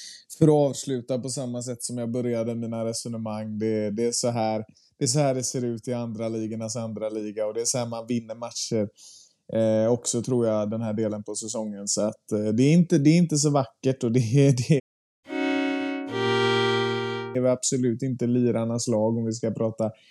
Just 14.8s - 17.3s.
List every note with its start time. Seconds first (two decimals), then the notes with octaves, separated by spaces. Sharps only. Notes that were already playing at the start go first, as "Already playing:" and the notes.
15.29 C#4 D#4 F#4
16.11 A#2 G4 A#4